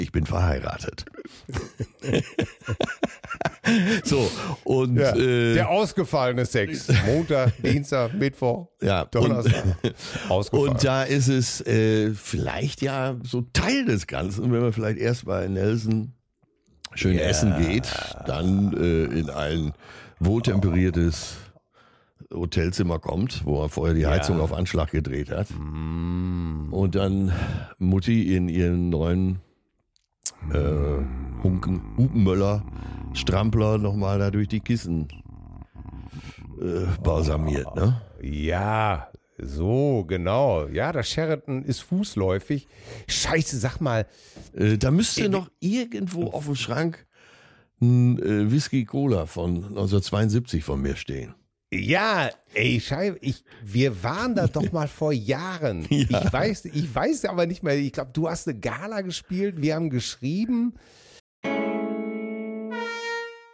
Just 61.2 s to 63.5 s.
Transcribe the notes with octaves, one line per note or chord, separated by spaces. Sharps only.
G#3 A3 C#4 E4
A#4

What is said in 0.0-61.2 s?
Ich bin verheiratet. So, und Ja, äh, der ausgefallene Sex. Montag, Dienstag, Mittwoch, ja, und, Donnerstag. Ausgefallen. und da ist es äh, vielleicht ja so Teil des Ganzen, wenn man vielleicht erst bei Nelson schön essen geht, dann äh, in ein wohltemperiertes Hotelzimmer kommt, wo er vorher die Heizung auf Anschlag gedreht hat. Mm. Und dann Mutti in ihren neuen äh, Hunken, Hupenmöller, Strampler nochmal da durch die Kissen äh, balsamiert, ne? Ja, so, genau. Ja, das Sheraton ist fußläufig. Scheiße, sag mal. Äh, da müsste noch irgendwo auf dem Schrank ein äh, Whisky Cola von 1972 von mir stehen. Ja, ey, Scheibe, ich, wir waren da doch mal vor Jahren. Ich weiß, ich weiß aber nicht mehr. Ich glaube, du hast eine Gala gespielt, wir haben geschrieben